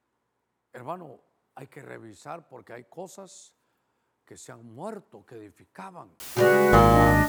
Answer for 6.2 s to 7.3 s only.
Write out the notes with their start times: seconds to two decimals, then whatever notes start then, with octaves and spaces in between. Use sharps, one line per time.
6.37 C#3 G3 G#3 F#4 B4 F#5
6.73 G#1 A#2 G#3 A#3
6.90 D4 D#5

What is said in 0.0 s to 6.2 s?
Hermano, hay que revisar porque hay cosas que se han muerto, que edificaban.